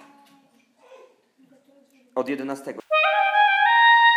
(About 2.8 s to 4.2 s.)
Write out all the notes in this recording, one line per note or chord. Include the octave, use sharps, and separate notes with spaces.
D#5
G5
G#5
G5
G#5
G5
G#5
A#5